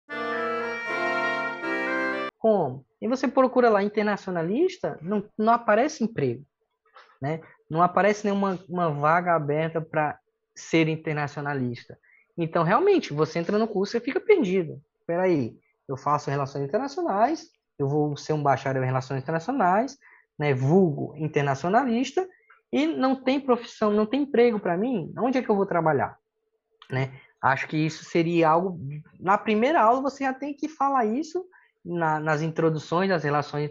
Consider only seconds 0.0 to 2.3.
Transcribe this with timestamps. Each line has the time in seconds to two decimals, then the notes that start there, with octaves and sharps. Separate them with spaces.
0.10 A2 E3 A#3 D4
0.35 E4
0.61 A#4
0.87 D3 A3 C4 F4
1.62 C3 G3 C4 E4 A#4
1.88 C5
2.13 D5